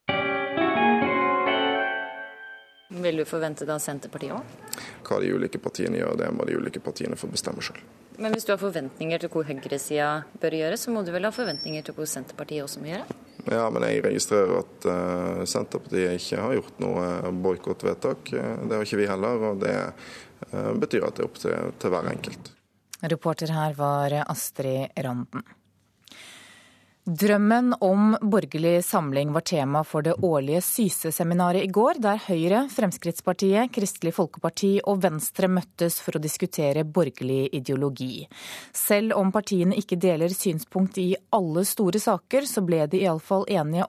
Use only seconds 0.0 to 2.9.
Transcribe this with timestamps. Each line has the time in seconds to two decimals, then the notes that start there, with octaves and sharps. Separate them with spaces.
0.09 C#4 G4 D5
0.57 E4 F#4
0.75 A#3 G#4 G#5
1.02 C#4 F#4 C5
1.46 A4 C#5 E5 F#5 G5
1.75 G6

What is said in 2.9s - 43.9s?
Vil du forvente det av Senterpartiet òg? Hva de ulike partiene gjør, det må de ulike partiene få bestemme sjøl. Men hvis du har forventninger til hvor høyresida bør gjøre, så må du vel ha forventninger til hvor Senterpartiet også må gjøre? Ja, men jeg registrerer at uh, Senterpartiet ikke har gjort noe boikottvedtak. Det har ikke vi heller, og det uh, betyr at det er opp til, til hver enkelt. Reporter her var Astrid Randen. Drømmen om borgerlig samling var tema for det årlige Syse-seminaret i går, der Høyre, Fremskrittspartiet, Kristelig Folkeparti og Venstre møttes for å diskutere borgerlig ideologi. Selv om partiene ikke deler synspunkt i alle store saker, så ble de iallfall enige